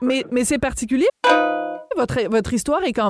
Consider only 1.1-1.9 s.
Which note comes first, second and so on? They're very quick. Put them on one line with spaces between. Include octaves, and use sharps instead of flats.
B4 F3 D#4